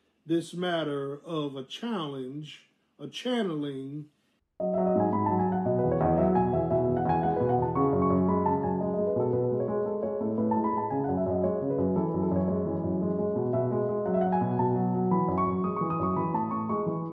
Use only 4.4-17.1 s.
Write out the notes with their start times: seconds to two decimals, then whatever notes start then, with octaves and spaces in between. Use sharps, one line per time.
4.60 F#3 D#5
4.74 F#3 E5
4.86 D#5
4.96 G#2 G#5
5.13 G#2 B5
5.26 F#3 A5
5.39 G#5
5.48 F#3 F#5
5.65 B2 D#5
5.79 E2 B4
5.92 C#5
6.01 E2 D#5
6.18 F#3 E5
6.35 B2 G#5
6.53 E2 E5
6.70 B2 E5
6.84 E2 E5
6.97 F#5
7.06 E2 G#5
7.23 G#3 F#5
7.36 B2 B4
7.49 F#5
7.58 E2 A5
7.75 C#3 C#6
7.93 F#2
8.02 C#6
8.10 F#2
8.28 G#3 B5
8.46 C#3 A5
8.63 F#2 G#5
8.81 G#3 D#5
8.94 G#3 D#5
9.07 B4
9.16 B2 A4
9.33 B2 B4
9.51 G#3
9.60 C#5
9.68 G#3
9.85 G#3 A4
10.03 G#3 C#5
10.20 A2 A4
10.38 A2 B4
10.51 A5
10.56 G#3
10.64 B5
10.73 G#3 A5
10.90 C#3 G#5
11.04 F#2 F#5
11.17 E5
11.26 F#2 D#5
11.43 G#3 C#5
11.61 C#3
11.70 B4
11.78 F#2
11.96 E3 A4
12.09 F#2 B4
12.22 A4
12.31 F#2 C#5
12.48 G#3 C#5
12.66 E3
12.84 F#2
13.02 G#3
13.18 G#3
13.36 B2
13.53 B2 E5
13.71 G#3
13.89 G#3
14.06 F#3 F#5
14.14 E5
14.21 F#3 F#5
14.32 G#5
14.41 B2
14.59 B2 A5
14.76 F#3
14.94 F#3
15.11 E3 B5
15.28 F#2
15.38 C#6
15.46 F#2
15.64 G#3 D#6
15.76 E3 C#6
15.90 D#6
15.99 F#2 C#6
16.16 E3 B5
16.34 A2 A5
16.51 A2 C#6
16.69 G#3 C#6
16.86 E3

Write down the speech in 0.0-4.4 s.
this matter of a challenge, a channeling,